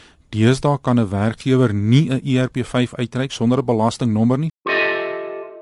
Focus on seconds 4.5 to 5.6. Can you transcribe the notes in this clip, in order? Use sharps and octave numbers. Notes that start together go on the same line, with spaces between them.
F4 G4 A4 D#5 E5